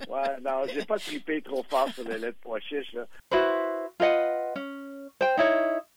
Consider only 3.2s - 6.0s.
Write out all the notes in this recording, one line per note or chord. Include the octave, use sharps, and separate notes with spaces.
E4 F#4 B4 C5
F4 B4 D#5 F#5
C#4
C5 G5
D#4 E4 C#5